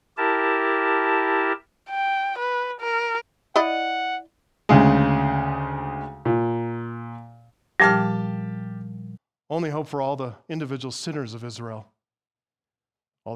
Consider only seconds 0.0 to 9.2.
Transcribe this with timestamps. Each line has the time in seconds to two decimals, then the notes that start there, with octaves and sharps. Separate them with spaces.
0.17 E4 G4 A#4 A5
1.90 G5
2.39 B4
2.81 A#4
3.56 E4 D5 D#5 F#5
4.69 D2 C#3 G#3
6.25 A#2
7.80 A#2 F3 G3 G4 A5 F6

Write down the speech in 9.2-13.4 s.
only hope for all the individual sinners of Israel. All